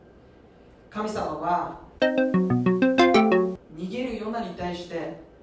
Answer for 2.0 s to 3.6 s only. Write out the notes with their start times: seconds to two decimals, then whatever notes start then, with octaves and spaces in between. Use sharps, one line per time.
2.02 C4 D#4
2.18 C4
2.34 F#3
2.50 B2
2.66 F#3
2.82 C4
2.98 C4 F4
3.14 A3 G4
3.32 F#3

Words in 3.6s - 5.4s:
逃げるヨナに対して